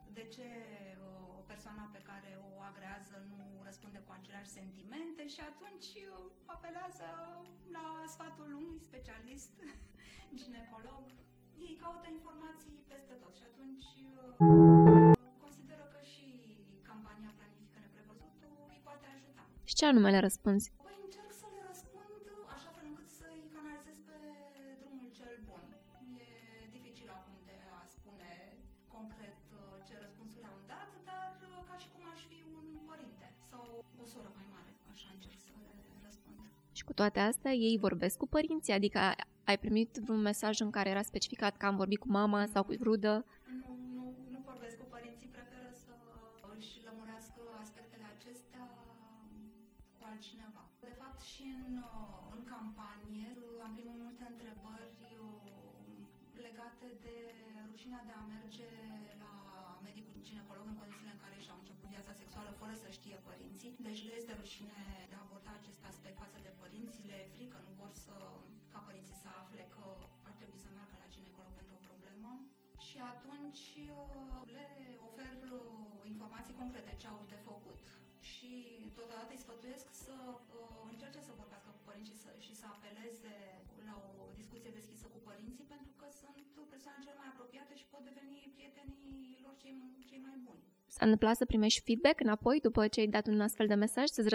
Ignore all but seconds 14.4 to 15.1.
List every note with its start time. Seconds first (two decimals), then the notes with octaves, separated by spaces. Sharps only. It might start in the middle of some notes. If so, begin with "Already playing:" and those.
Already playing: E3 G#4 G#5
14.50 E3
14.69 E3
14.86 E3 A4 A5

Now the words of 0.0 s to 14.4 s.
de ce uh, o persoană pe care o agrează nu răspunde cu aceleași sentimente și atunci uh, apelează la sfatul unui specialist, ginecolog. Ei caută informații peste tot și atunci uh,